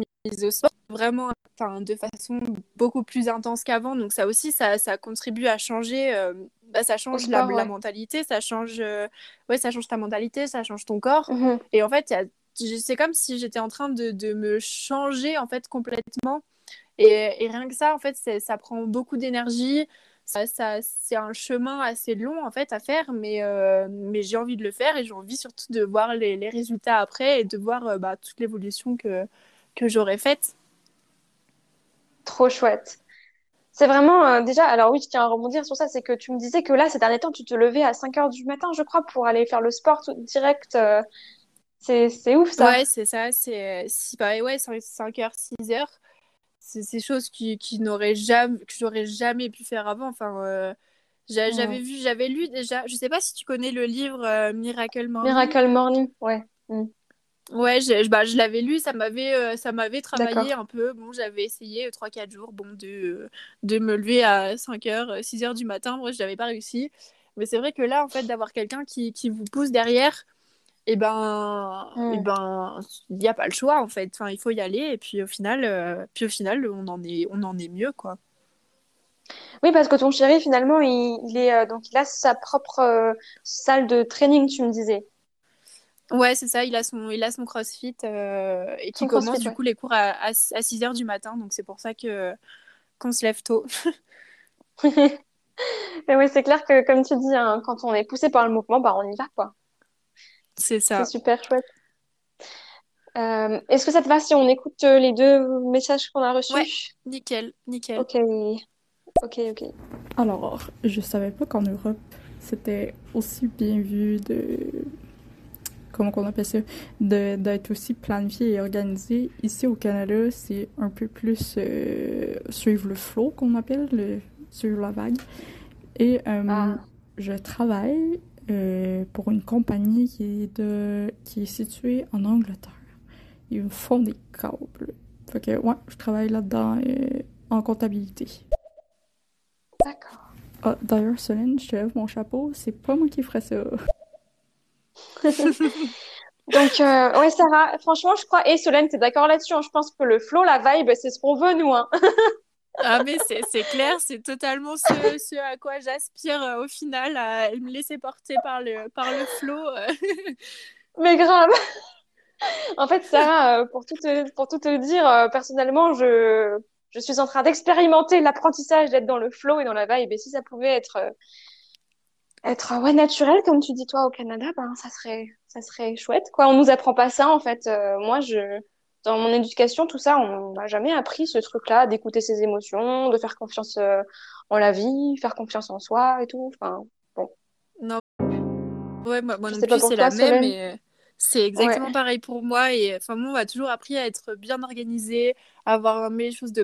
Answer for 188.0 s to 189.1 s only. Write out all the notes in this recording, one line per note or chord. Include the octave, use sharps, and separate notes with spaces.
F2 C#3 G3 C4 D#4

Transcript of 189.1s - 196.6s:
ouais, moi, non plus, c'est la même, mais euh, c'est exactement pareil pour moi. Et enfin, moi, on m'a toujours appris à être bien organisé, à avoir mes choses de